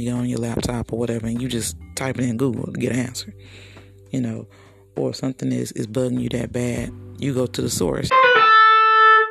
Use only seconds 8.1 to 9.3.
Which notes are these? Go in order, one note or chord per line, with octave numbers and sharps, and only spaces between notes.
C5
B4
A4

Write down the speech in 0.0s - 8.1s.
you get on your laptop or whatever, and you just type it in Google to get an answer. You know, or something is, is bugging you that bad, you go to the source.